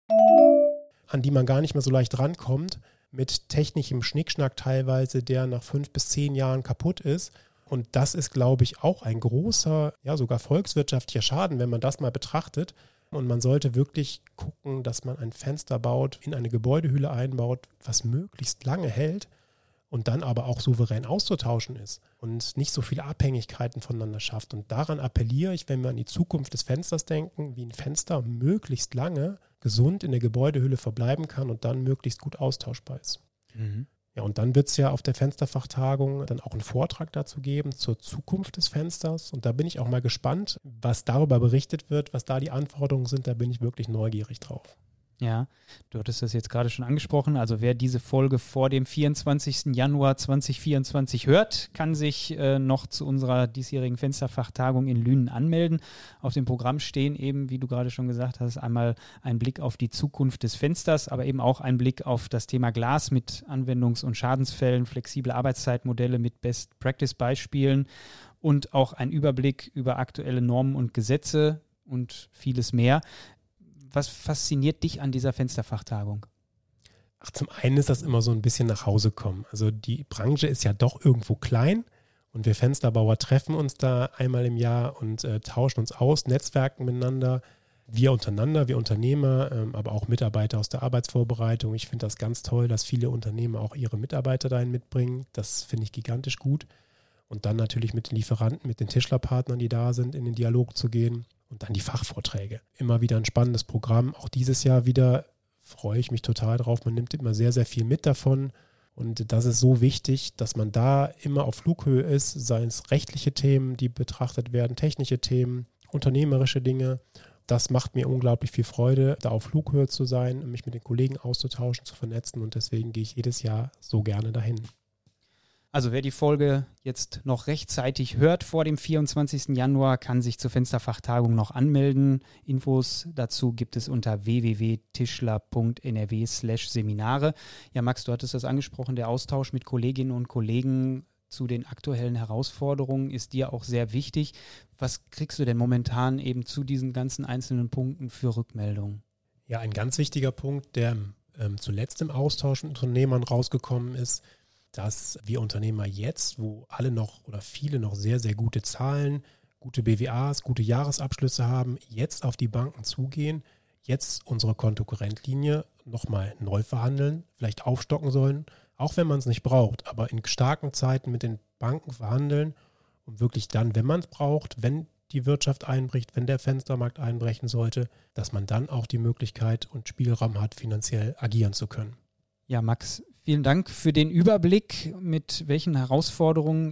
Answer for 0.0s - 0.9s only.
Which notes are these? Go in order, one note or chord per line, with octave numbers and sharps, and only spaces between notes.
A3 E5
F#5
C#4 E4 E5
D5